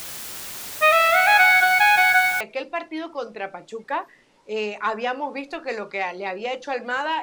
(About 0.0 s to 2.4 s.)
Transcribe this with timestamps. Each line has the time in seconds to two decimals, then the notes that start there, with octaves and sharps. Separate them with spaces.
0.82 D#5
0.92 E5
1.15 F#5
1.27 G#5
1.39 F#5
1.62 F#5
1.80 G#5
1.97 F#5
2.14 F#5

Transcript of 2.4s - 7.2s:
aquel partido contra Pachuca eh, habíamos visto que lo que le había hecho Almada